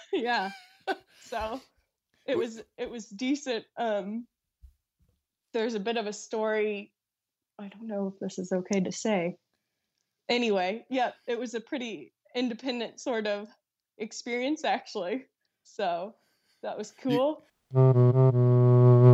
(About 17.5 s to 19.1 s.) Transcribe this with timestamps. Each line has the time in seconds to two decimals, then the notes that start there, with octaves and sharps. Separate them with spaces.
17.73 C3
17.93 B2
18.13 C3
18.32 B2